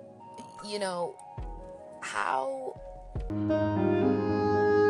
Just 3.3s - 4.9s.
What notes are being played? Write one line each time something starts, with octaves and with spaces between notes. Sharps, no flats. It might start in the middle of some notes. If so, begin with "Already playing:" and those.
Already playing: G#2
G#2 D#4
G3 F4
C4 G#4
G#2
G#2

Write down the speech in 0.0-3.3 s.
You know how